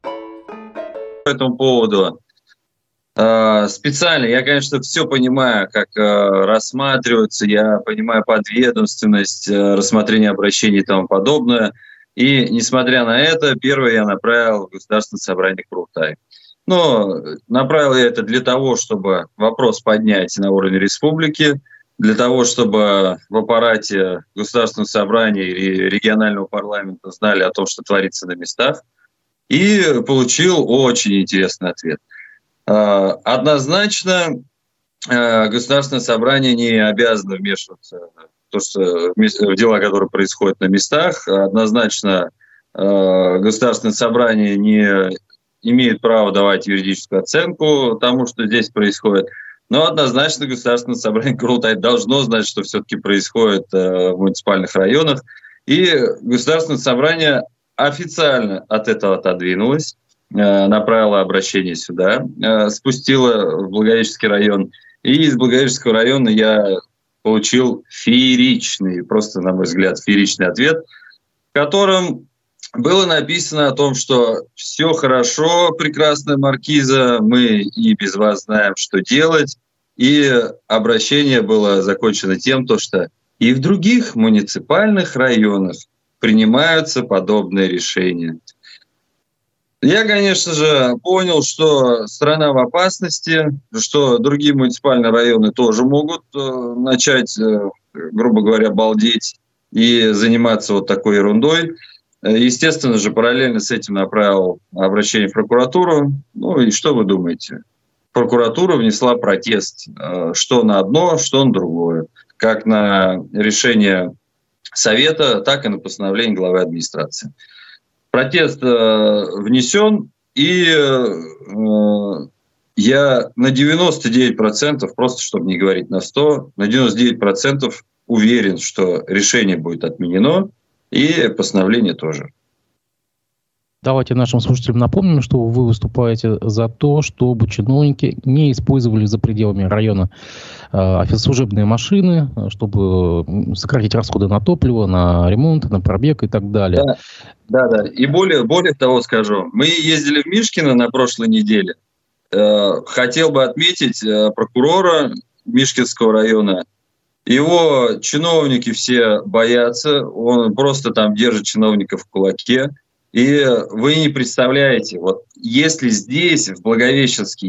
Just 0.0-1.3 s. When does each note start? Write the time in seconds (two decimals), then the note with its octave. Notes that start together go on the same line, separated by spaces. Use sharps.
0.04 E4 A4 C#5 A5 B5
0.48 A3 G#4
0.75 D#4 F4 D#5 E5
0.94 A4 C#5